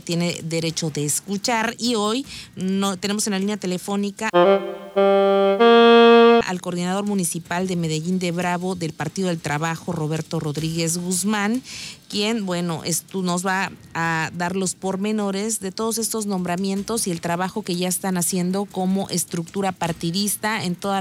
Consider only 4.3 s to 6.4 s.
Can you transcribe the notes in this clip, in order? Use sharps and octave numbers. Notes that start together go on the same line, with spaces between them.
F3
G3
G3
A#3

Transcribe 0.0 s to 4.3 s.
tiene derecho de escuchar. Y hoy no, tenemos en la línea telefónica